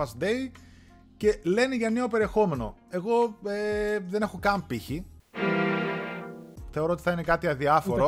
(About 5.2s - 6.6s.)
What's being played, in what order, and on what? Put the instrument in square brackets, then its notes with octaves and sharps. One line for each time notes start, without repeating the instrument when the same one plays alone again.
[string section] E3 F3 G3 A#3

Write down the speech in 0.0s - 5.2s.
Us Day και λένε για νέο περιεχόμενο. Εγώ ε, δεν έχω καν πύχη.